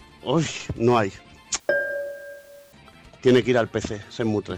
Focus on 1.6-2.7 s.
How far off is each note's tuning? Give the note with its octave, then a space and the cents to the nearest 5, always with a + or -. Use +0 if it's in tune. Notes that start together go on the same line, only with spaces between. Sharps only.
C#5 +45